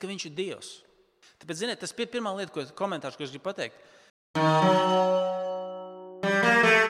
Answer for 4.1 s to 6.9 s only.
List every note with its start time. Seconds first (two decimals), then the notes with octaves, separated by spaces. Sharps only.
4.35 D#3
4.62 F#3
6.23 G3
6.43 A#3
6.63 A3